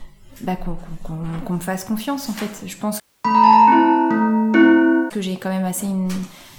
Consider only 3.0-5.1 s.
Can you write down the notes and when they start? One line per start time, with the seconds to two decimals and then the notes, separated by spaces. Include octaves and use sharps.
3.25 A3 B5
3.35 A#5
3.44 A5
3.53 A#5
3.67 C4 E4
4.11 A3
4.54 C4 E4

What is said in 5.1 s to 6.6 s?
que j'ai quand même assez une...